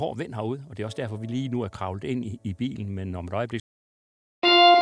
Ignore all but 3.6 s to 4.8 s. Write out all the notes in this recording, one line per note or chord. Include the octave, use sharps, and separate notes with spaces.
F4 F5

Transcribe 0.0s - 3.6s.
hård vind herude, og det er også derfor, vi lige nu er kravlet ind i, i bilen. Men om et øjeblik,